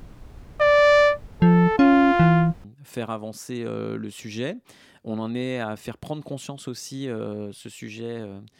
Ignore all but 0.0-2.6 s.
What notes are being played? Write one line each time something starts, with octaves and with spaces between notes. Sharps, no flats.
D5
F3 A4
C#4 F4
E3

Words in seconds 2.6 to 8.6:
faire avancer le sujet. On en est à faire prendre conscience aussi ce sujet